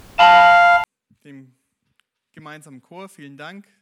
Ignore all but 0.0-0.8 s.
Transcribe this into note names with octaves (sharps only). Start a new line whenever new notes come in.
F5 A5 B5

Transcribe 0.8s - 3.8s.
dem gemeinsamen Chor. Vielen Dank